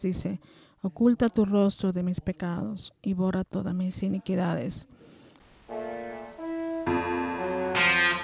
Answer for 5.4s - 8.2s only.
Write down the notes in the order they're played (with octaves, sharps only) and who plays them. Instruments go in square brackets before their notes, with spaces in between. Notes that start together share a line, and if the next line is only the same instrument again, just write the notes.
[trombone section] A#2 A3
E4
[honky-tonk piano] F2 [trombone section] A#2
[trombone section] F#3
[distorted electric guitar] F3